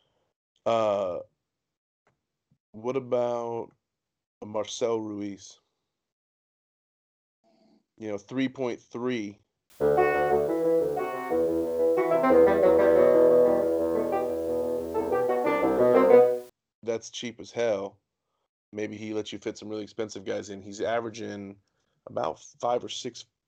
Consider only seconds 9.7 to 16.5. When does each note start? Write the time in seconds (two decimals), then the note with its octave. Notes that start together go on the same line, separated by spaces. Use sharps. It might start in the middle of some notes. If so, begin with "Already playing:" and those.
9.79 D2
9.96 D2 F#4
10.14 D2
10.30 D2
10.47 E3
10.62 E3
10.80 D2
10.96 C3 F#4
11.13 C3
11.30 E2
11.46 E2
11.63 E2
11.78 E3
11.95 E3 F#4
12.09 E4
12.12 C3
12.21 C4
12.29 E2 B3
12.45 E2 G3
12.63 E2 F#3
12.78 E2 G3
12.94 B2 F#3
13.12 E2
13.28 B2
13.44 E2 G3
13.61 E2
13.78 E2
13.94 B2 A3
14.11 E2 G4
14.28 E2
14.45 B2
14.62 E2
14.77 E2
14.94 C2 A4
15.10 B2 G4
15.28 B2 F#4
15.44 C2 D4
15.61 C2
15.78 B2
15.94 C2 C4
16.10 B2 B3